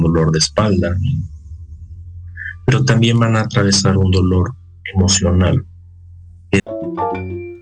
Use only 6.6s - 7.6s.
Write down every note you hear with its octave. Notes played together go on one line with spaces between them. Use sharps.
E4 C#5 E5
F3 E4
A#4 F5 G#5 A5 D6
F#2 D7
F4